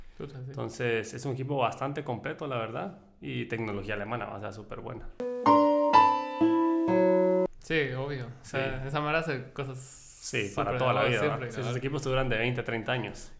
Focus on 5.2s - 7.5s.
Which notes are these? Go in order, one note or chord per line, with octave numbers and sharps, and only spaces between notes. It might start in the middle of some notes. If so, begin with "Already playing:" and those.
Already playing: B3
D4 A#5 C6
C4 A5 B5
E4
F#3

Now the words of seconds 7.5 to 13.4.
Sí, obvio. O sea, esa mara hace cosas. Sí, para toda la vida. Sí, esos equipos duran de 20 a 30 años.